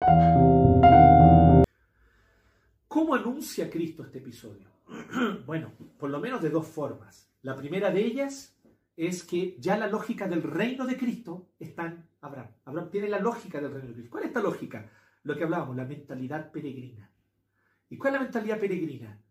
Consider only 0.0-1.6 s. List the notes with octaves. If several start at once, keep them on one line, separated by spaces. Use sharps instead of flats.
F#5
E2 F5
C3
E1
F5
D#3 F#5
E2
C3